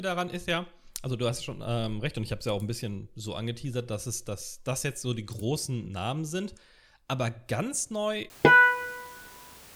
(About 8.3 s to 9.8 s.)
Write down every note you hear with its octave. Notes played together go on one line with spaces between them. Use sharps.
B4